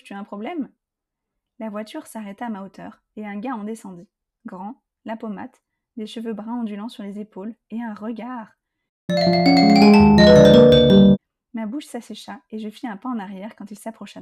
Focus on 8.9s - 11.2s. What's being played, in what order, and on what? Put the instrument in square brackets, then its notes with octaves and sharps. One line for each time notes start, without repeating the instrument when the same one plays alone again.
[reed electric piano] F3 [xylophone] D5
[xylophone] F5
E5
[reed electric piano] F3
[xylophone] F5
[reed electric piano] C#4 [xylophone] F#5
[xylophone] F5
[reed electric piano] G#3
[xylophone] F5
G5
[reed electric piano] G#3 [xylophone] G#5
[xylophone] A5
[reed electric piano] D#2
[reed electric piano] F3 [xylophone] D#5
[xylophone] B4
[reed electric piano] D3 [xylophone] D5
[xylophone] C5
[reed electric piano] A#3 [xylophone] B4
[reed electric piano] C#2 [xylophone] C5
[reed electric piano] G3 [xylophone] C5